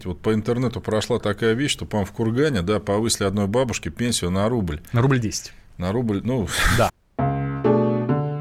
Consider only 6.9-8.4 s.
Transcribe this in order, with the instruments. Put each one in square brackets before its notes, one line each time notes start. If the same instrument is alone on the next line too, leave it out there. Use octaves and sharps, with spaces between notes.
[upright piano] C#2
B2 A3 D4 G#4
D3